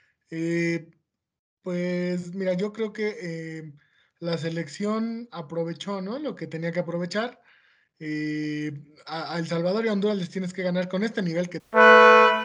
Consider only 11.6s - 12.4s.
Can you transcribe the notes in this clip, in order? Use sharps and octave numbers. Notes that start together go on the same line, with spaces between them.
A3 B4